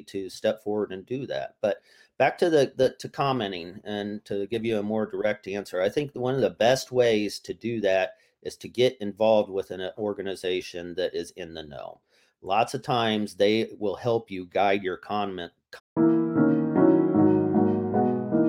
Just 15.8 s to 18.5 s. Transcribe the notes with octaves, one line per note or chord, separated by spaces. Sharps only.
E3 A#3 E4
D#3 A#3 C#4
D#3 F#3 C#4 E4
G#2 D#3 F#3
G#2 F#3 A#3
B2 G#3 B3 F#4
E3 A#3 D#4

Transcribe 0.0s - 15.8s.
to step forward and do that. But back to the, the to commenting and to give you a more direct answer i think one of the best ways to do that is to get involved with an organization that is in the know lots of times they will help you guide your comment